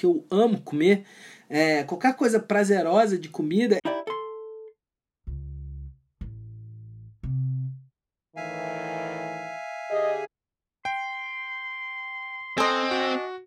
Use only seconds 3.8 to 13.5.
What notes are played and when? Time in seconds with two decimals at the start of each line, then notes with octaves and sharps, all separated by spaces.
3.85 D#4 E4 G4 D5
4.07 A4 C6
5.27 C#2
6.21 A1
7.23 C3
8.36 A2 D#3 E3 E5 F5 G#5
9.90 D3 G4 G#4 D#5
10.85 G5 C6
12.58 C4 F#4 A4 D#5 G#5 C6
12.91 D4 F#4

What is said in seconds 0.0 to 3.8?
eu amo comer, é, qualquer coisa prazerosa de comida,